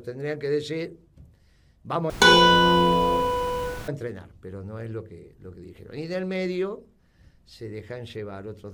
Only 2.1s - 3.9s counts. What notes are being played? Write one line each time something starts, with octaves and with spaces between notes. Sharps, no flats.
F2 F3 B4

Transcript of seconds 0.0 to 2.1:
tendrían que decir, vamos